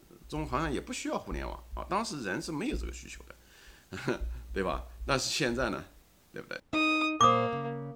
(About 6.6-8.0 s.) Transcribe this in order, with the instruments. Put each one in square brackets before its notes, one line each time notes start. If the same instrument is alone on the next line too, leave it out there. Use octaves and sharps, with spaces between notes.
[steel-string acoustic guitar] D#4 [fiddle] D#6
[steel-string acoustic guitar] A#2 C5 [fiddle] A#3 [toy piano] D6 D#6
[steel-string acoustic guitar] C#3